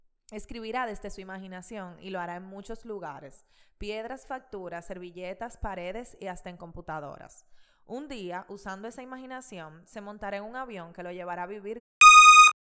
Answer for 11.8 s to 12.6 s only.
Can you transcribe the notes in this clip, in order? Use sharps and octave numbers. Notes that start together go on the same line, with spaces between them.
D#6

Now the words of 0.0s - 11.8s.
Escribirá desde su imaginación y lo hará en muchos lugares, piedras, facturas, servilletas, paredes y hasta en computadoras. Un día, usando esa imaginación, se montará en un avión que lo llevará a vivir